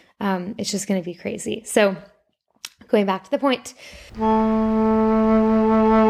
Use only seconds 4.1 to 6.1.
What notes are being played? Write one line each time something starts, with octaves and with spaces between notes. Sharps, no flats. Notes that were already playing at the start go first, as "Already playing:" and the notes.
A3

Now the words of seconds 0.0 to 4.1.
Um, it's just going to be crazy. So, going back to the point.